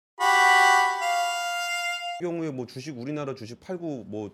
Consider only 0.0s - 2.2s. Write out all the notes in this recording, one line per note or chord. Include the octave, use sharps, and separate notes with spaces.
F#4 G4 B5
F5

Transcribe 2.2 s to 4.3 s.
경우에 뭐 주식 우리나라 주식 팔고 뭐